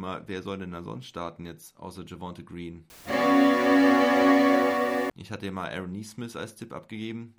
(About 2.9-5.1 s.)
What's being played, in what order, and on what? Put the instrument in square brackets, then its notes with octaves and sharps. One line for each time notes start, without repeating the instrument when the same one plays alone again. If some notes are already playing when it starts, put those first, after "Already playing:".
[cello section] B3 C#4 F#4 C#5 D5 F5